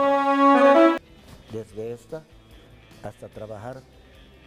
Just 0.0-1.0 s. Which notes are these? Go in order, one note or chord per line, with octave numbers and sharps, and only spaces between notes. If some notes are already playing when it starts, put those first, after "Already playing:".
Already playing: C#4
B3
C#4
E4